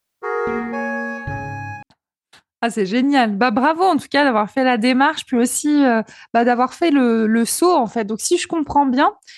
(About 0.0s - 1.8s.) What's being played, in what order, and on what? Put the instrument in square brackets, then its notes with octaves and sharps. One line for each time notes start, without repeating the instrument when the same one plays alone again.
[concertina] F#4 G#4 A#4
[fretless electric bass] A#3
[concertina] C#5 G#5
[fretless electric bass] G#2 C#3 [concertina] G#5